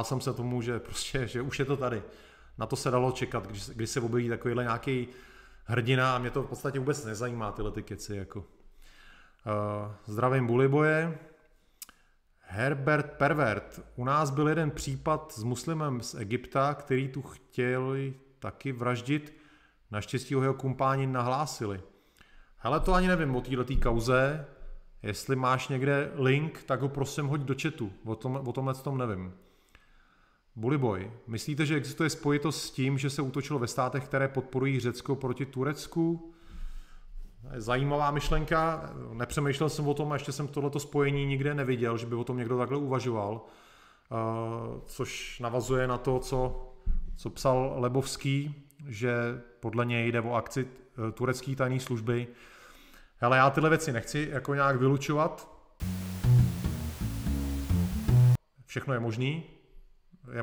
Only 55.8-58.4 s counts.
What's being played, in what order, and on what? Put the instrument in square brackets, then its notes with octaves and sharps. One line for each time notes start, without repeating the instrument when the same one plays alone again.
[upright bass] F#2
B2
F2
D#2
A1
C#2
F2
D2
B2